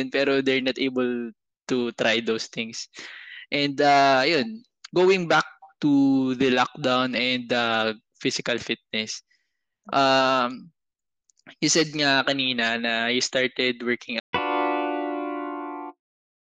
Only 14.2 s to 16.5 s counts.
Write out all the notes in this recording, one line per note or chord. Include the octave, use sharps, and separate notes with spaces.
D4 F4 F#4 B4